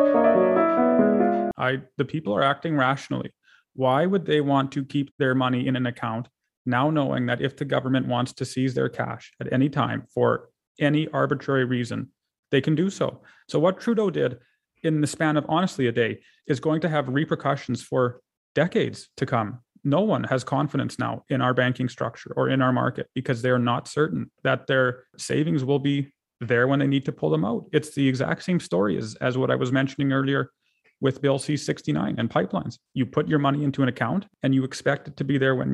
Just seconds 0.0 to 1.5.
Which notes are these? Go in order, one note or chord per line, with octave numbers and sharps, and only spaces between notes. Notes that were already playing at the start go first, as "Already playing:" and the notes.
Already playing: D4 C#5 D#5
A#3 D#5
D5 E5
F#3
E4
B3
G#3
F4